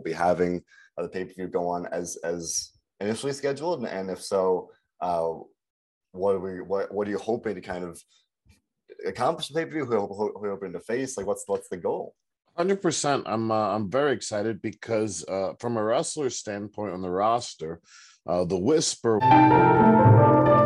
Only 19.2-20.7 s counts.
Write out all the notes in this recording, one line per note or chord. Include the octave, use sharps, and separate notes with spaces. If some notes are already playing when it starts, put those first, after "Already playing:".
Already playing: C3 A5
D#4 G5
A#4
F3 A4
A4
A3 A#4
C5
C3
D5
D#4
C5
D5